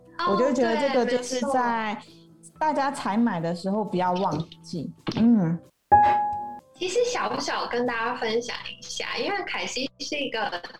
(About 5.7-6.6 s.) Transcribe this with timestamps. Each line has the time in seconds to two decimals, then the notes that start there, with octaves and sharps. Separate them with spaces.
5.92 G#5